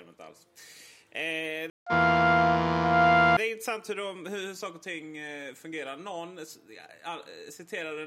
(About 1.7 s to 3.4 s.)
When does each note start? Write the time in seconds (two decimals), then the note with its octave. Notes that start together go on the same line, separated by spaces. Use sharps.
1.89 E2 E3 A#3 F4 F5
2.85 F5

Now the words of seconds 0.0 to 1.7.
de inte alls. Eh,